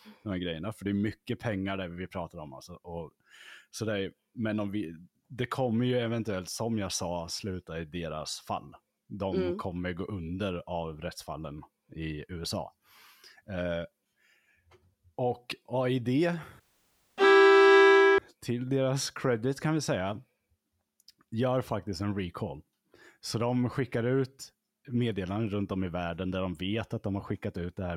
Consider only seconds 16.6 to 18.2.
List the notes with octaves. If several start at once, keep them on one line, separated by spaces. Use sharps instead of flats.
E4 G4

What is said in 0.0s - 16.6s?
de här grejerna. För det är mycket pengar där vi pratar om. Alltså. Och, så det är, men om vi, det kommer ju eventuellt, som jag sa, sluta i deras fall. De kommer gå under av rättsfallen i USA. Eh, och AID,